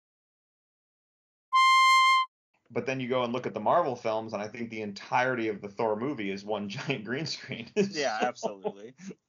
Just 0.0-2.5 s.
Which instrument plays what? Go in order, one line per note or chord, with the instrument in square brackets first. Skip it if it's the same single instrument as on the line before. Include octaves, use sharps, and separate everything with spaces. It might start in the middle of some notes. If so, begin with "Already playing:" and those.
[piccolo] C6